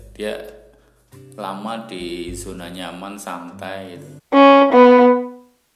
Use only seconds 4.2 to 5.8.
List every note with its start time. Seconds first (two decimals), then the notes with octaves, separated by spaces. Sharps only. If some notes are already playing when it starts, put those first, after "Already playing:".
4.33 C#4
4.73 B3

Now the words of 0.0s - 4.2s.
dia lama di zona nyaman santai